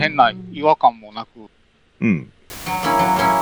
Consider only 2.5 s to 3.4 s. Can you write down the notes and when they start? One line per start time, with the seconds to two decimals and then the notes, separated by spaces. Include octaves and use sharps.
2.66 F#3
2.83 A#3 C#4 E4
2.99 F#3
3.16 A#3 C#4 E4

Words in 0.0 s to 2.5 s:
変な違和感もなく、うん。